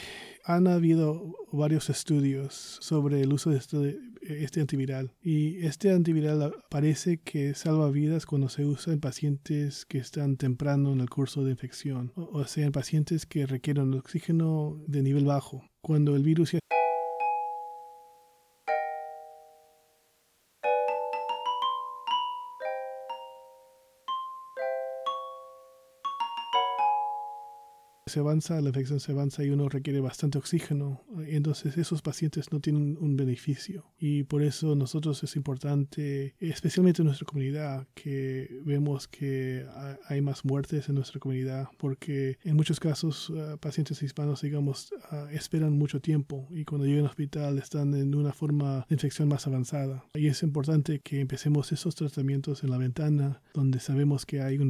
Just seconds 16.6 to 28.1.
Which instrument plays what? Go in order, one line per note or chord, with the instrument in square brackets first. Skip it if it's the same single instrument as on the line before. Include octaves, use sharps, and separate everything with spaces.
[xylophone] B4 E5 G5 G#5
G#5
A#4 D#5 F#5 G5
B4 D5 F#5 G#5
A5
A5
A#5
B5
C6
A#5
B5
C5 D#5 G5
A#5
C6
C5 E5 G5
C#6
C#6
A#5
A#5
A#4 C#5 F#5 B5
G#5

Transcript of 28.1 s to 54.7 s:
se avanza, la infección se avanza y uno requiere bastante oxígeno, entonces esos pacientes no tienen un beneficio. Y por eso nosotros es importante, especialmente en nuestra comunidad, que vemos que hay más muertes en nuestra comunidad, porque en muchos casos ah, pacientes hispanos, digamos, ah, esperan mucho tiempo y cuando llegan al hospital están en una forma de infección más avanzada. Y es importante que empecemos esos tratamientos en la ventana donde sabemos que hay un